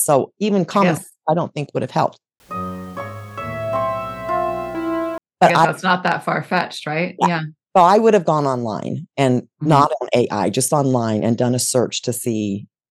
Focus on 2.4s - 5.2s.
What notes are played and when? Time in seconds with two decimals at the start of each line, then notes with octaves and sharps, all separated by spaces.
2.51 F#2 D#5
2.97 G#2 C#5 E5 C#6
3.37 D#2 A2 C#5 E5
3.73 B1 C4 C#6
4.29 F4
4.75 E4